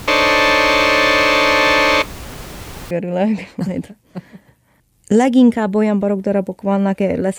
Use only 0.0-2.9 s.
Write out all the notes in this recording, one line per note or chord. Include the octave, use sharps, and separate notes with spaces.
D4 D#4 A4 C5 C#5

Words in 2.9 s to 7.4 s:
örülök. Leginkább olyan barokk darabok vannak, lesz